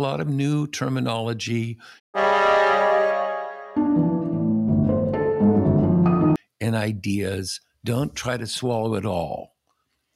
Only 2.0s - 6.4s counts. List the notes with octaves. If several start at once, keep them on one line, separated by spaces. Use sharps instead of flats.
G3 G#4 C#5 D#5 F5
D4
E3
A2
G1
C5
A4
G#2
F#2
G1
F3
D#6
D#3